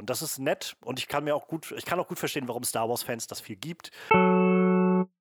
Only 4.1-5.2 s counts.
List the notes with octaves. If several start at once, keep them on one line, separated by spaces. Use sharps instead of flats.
F#3 A4